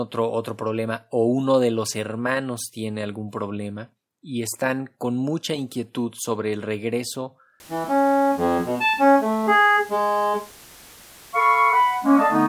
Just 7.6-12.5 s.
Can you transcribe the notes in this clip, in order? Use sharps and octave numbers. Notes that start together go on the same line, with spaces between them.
E3
C#4
F2
B2
A5
C#4
A3
G#4
G#3
A4 F5 B5 C#6
F#5 B5
G#3 A#3 C#4
A4 D5 D#5 F5 A5
D3 A3 B3 D#4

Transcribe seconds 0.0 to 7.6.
otro, otro problema, o uno de los hermanos tiene algún problema y están con mucha inquietud sobre el regreso